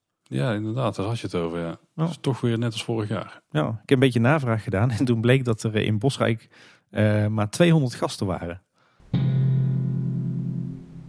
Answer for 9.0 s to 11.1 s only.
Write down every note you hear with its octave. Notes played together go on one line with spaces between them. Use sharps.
C3 E3 F3 G#3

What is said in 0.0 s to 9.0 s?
ja, inderdaad. Daar had je het over. Ja. Dat is toch weer net als vorig jaar. Ja, ik heb een beetje navraag gedaan en toen bleek dat er in Bosrijk maar 200 gasten waren.